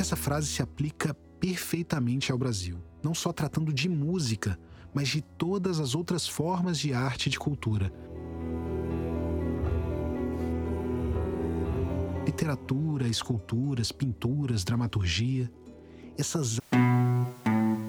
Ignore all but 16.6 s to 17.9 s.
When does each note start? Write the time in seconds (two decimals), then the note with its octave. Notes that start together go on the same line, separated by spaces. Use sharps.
16.73 B2
17.46 A2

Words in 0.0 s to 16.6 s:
essa frase se aplica perfeitamente ao Brasil, não só tratando de música, mas de todas as outras formas de arte e de cultura. Literatura, esculturas, pinturas, dramaturgia. Essas